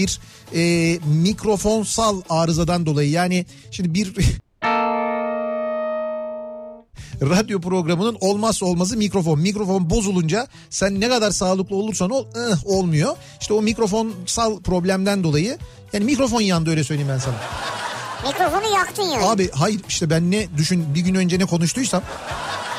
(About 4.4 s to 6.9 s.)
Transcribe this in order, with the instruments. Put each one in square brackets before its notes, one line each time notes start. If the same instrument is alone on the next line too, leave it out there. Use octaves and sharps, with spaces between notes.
[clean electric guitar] A#3 A4 [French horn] D#5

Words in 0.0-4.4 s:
Bir e, mikrofonsal arızadan dolayı yani şimdi bir